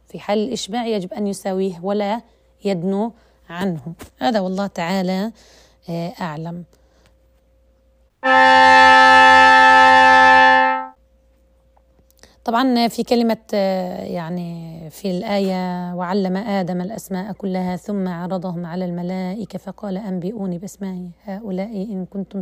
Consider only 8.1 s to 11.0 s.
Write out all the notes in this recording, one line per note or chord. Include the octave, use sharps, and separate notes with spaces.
C4 A5